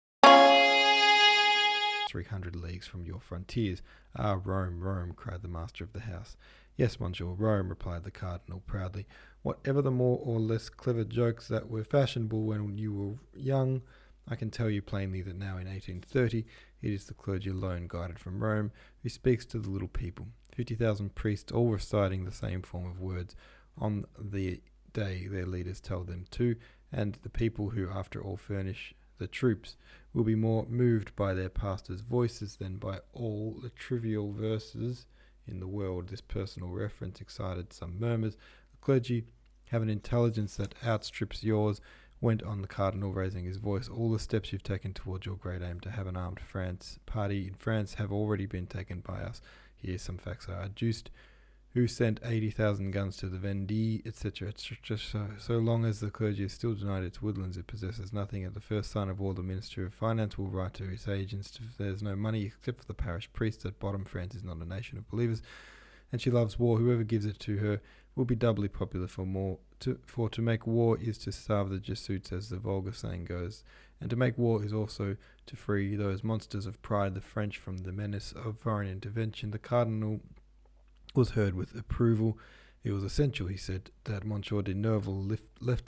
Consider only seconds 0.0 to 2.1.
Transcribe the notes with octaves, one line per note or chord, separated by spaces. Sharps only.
C#4 F4 G#4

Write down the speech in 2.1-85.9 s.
three hundred leagues from your frontiers. Ah, Rome, Rome! cried the master of the house. Yes, monsieur, Rome, replied the cardinal proudly. Whatever the more or less clever jokes that were fashionable when you were young, I can tell you plainly that now in 1830 it is the clergy alone guided from Rome who speaks to the little people. 50,000 priests all reciting the same form of words on the day their leaders tell them to, and the people who, after all, furnish the troops will be more moved by their pastors' voices than by all the trivial verses in the world. This personal reference excited some murmurs. The clergy have an intelligence that outstrips yours, went on the cardinal, raising his voice. All the steps you've taken towards your great aim to have an armed France party in France have already been taken by us. Here some facts are adduced. Who sent 80,000 guns to the Vendée, etc. etc. So, so long as the clergy is still denied its woodlands, it possesses nothing. At the first sign of war, the Minister of Finance will write to its agents there's no money except for the parish priests. At bottom, France is not a nation of believers, and she loves war. Whoever gives it to her will be doubly popular for more. To, for to make war is to starve the Jesuits, as the vulgar saying goes. And to make war is also to free those monsters of pride, the French, from the menace of foreign intervention. The cardinal was heard with approval. It was essential, he said, that Monsieur de Nerval left